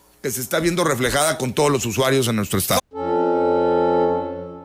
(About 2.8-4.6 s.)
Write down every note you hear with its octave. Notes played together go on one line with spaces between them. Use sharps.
F2 C#4 A4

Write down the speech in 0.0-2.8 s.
que se está viendo reflejada con todos los usuarios en nuestro estado.